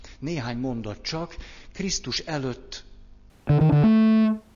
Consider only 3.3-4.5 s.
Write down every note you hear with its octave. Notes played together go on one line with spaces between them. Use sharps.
D3
D#3
D3
A3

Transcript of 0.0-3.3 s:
Néhány mondat csak, Krisztus előtt